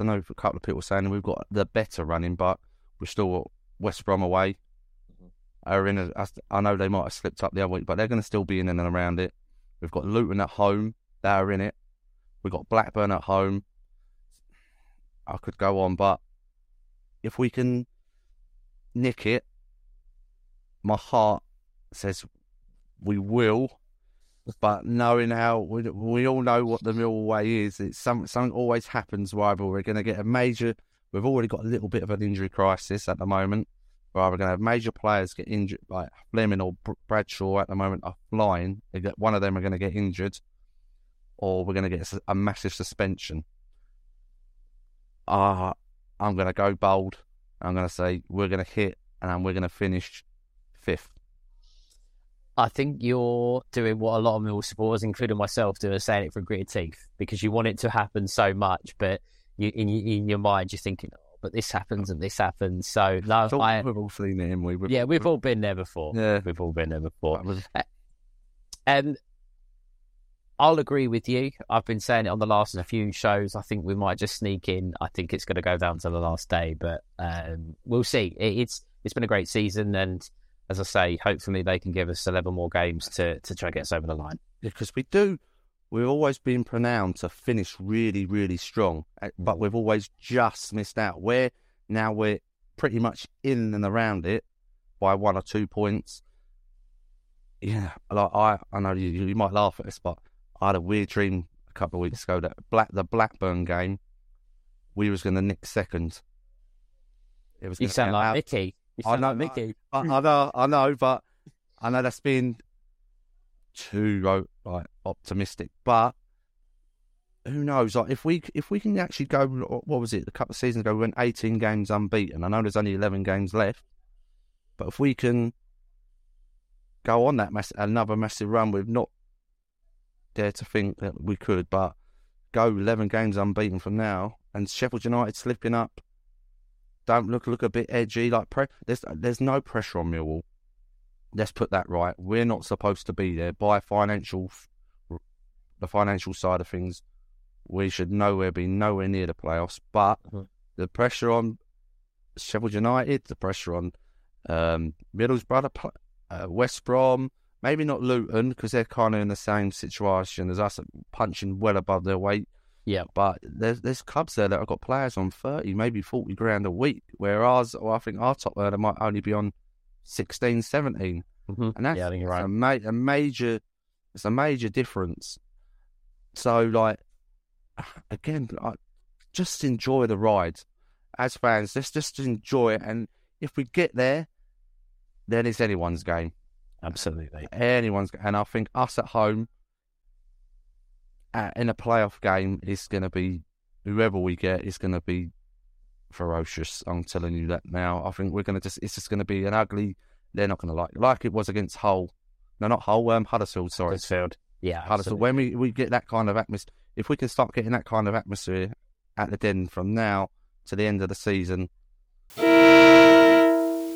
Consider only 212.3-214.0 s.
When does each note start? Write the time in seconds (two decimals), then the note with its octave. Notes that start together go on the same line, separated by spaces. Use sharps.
212.42 E4 A#4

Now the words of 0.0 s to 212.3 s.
I know a couple of people saying we've got the better running, but we're still West Brom away. Mm-hmm. Are in a, I know they might have slipped up the other week, but they're going to still be in and around it. We've got Luton at home; they are in it. We've got Blackburn at home. I could go on, but if we can nick it, my heart says we will. But knowing how we, we all know what the Mill way is, it's some, something always happens. Either we're going to get a major, we've already got a little bit of an injury crisis at the moment. We're either going to have major players get injured, like Flemming or Bradshaw at the moment are flying. They One of them are going to get injured, or we're going to get a massive suspension uh, I'm going to go bold. I'm going to say we're going to hit and we're going to finish fifth. I think you're doing what a lot of Mill supporters, including myself, do, is saying it for gritted teeth because you want it to happen so much, but you, in, in your mind, you're thinking, oh, but this happens and this happens. So, no, So I, we've all seen it, we? We've- yeah, we've all been there before. Yeah. We've all been there before. Was- Um, I'll agree with you. I've been saying it on the last few shows. I think we might just sneak in. I think it's going to go down to the last day, but um, we'll see. It, it's it's been a great season, and as I say, hopefully they can give us eleven more games to to try and get us over the line. because we do. We've always been pronounced to finish really, really strong, uh, but we've always just missed out. Where now we're pretty much in and around it by one or two points. Yeah, like I, I know you, you might laugh at this, but I had a weird dream a couple of weeks ago that black the Blackburn game, we was going to nick second. It was. You sound like out- Mickey. You I know, like Mickey. I, I know, I know, but I know that's been too like optimistic. But who knows? Like if we if we can actually go, what was it? A couple of seasons ago, we went eighteen games unbeaten. I know there's only eleven games left, but if we can go on that mass, another massive run, we've not dared to think that we could, but go eleven games unbeaten from now, and Sheffield United slipping up don't look look a bit edgy. Like pre- there's there's no pressure on Millwall. Let's put that right. We're not supposed to be there by financial, the financial side of things. We should nowhere be nowhere near the playoffs. But Mhm. the pressure on Sheffield United, the pressure on um, Middlesbrough, uh, West Brom, maybe not Luton because they're kind of in the same situation as us, punching well above their weight. Yeah. But there's there's clubs there that have got players on thirty, maybe forty grand a week, whereas well, I think our top earner might only be on 16, 17. Mhm. and that's, Yeah, I think you're right. a, ma- a major, it's a major difference. So like, again, like, just enjoy the ride as fans. Let's just enjoy it, and if we get there, then it's anyone's game Absolutely. anyone's and I think us at home uh, in a playoff game is going to be whoever we get is going to be ferocious. I'm telling you that now. I think we're going to just it's just going to be an ugly. They're not going to like like it was against Hull no, not Hull, um, Huddersfield. Sorry, Huddersfield. Yeah, absolutely. When we, we get that kind of atmosphere, if we can start getting that kind of atmosphere at the Den from now to the end of the season,